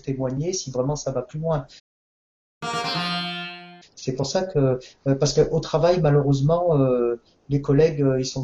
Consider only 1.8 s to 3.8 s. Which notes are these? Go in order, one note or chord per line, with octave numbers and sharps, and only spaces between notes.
A#3
A#3
C4
F3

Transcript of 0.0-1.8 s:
témoigner si vraiment ça va plus loin.